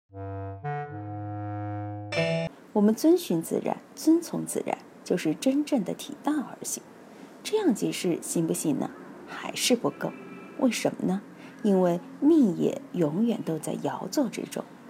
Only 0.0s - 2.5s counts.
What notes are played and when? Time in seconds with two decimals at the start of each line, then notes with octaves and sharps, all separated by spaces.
0.12 G2
0.63 D3
0.90 G#2
2.12 E3 D4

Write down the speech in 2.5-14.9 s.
我们遵循自然，遵从自然，就是真正的体大而行。这样解释行不行呢？还是不够。为什么呢？因为命也永远都在摇作之中，